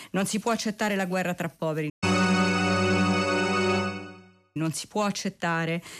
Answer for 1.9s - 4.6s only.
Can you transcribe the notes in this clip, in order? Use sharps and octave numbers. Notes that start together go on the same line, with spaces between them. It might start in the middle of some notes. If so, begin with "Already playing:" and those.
G2 F#3 D#6 F#6 C#7 E7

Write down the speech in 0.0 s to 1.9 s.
Non si può accettare la guerra tra poveri.